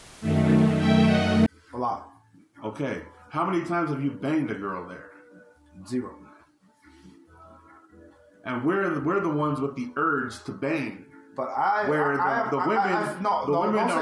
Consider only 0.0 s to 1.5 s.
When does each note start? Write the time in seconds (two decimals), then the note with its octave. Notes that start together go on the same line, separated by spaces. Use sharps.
0.21 F#2 D#3 A3
0.77 E5 G5
1.05 D#5 F#5